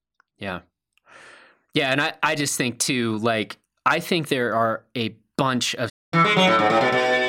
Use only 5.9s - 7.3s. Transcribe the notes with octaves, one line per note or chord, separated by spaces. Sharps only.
E3
G#3
F#3
A2
G#2
A2
B2
B2